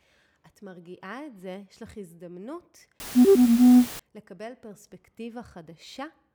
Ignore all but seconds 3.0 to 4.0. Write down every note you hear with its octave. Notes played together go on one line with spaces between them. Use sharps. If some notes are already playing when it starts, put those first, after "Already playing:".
B3
G4
B3
A#3
B3